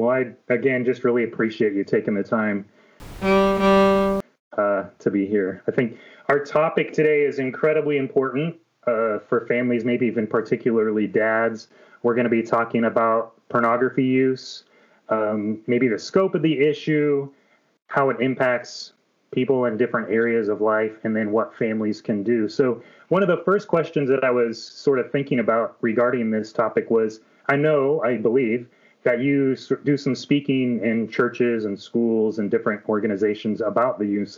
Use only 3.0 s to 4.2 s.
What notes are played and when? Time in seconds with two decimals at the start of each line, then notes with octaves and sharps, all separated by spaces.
3.22 G3
3.59 G3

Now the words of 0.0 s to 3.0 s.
Well, I again just really appreciate you taking the time